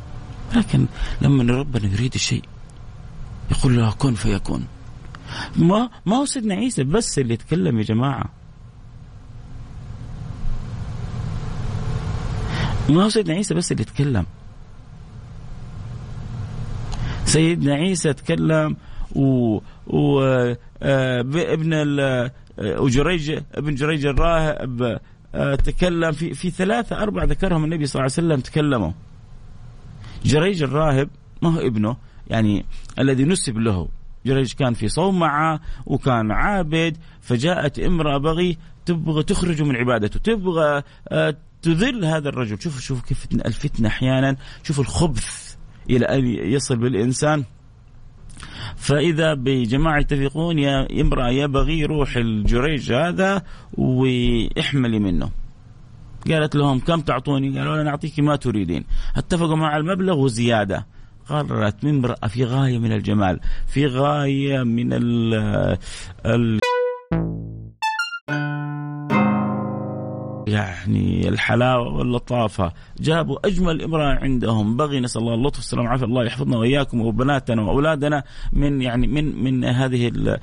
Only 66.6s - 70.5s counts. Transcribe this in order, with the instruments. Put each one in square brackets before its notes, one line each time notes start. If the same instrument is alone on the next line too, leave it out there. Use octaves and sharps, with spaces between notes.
[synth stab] B4
A1
A5
F6
[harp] D3 F#6 G6
G#2 C3 D#3 F#3 C5